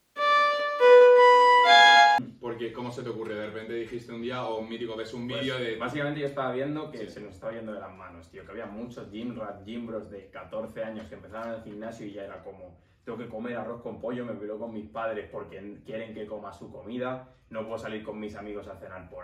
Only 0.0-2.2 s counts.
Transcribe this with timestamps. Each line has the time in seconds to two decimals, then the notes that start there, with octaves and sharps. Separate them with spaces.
0.18 D5
0.80 B4
1.17 B5
1.65 F5 G#5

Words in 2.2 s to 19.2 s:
porque ¿cómo se te ocurrió? De repente dijiste un día, o un mítico, ves un Pues, vídeo de... Básicamente yo estaba viendo que Sí. se nos estaba yendo de las manos, tío. Que había muchos gym rat, gym bros de 14 años que empezaron en el gimnasio y ya era como, tengo que comer arroz con pollo, me peleo con mis padres porque quieren que coma su comida, no puedo salir con mis amigos a cenar por